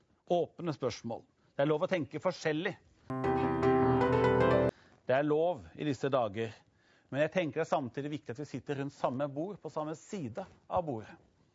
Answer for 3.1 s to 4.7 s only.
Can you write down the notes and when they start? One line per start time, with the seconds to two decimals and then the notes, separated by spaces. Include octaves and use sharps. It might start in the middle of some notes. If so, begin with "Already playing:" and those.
Already playing: C3
3.24 E2 G4
3.43 E2
3.63 C3 G4
3.82 E1
4.01 C3 B4
4.12 A4
4.21 G3 B4
4.40 E3 C5
4.51 D5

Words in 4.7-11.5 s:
Det er lov i disse dager. Men jeg tenker det er samtidig viktig at vi sitter rundt samme bord, på samme side av bordet.